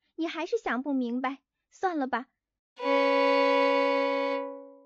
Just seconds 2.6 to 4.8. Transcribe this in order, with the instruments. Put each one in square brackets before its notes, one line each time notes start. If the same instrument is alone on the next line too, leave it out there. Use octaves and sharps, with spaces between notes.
[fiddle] C#4 B4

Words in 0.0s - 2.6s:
你还是想不明白。算了吧，